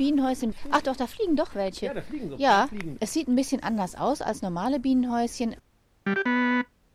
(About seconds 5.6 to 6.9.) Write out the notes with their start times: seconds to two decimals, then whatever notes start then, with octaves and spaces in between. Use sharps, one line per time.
6.06 G3
6.16 G4
6.26 B3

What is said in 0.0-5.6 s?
Bienenhäuschen. Ach doch, da fliegen doch welche. Ja, da fliegen so Ja, fliegen. es sieht ein bisschen anders aus als normale Bienenhäuschen.